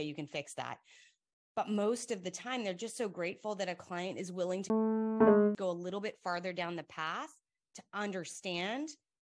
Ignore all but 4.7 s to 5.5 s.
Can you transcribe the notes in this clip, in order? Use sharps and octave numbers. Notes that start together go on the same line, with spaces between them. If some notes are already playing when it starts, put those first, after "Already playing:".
Already playing: A3
A3
G#3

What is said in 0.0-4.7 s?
You can fix that. But most of the time, they're just so grateful that a client is willing to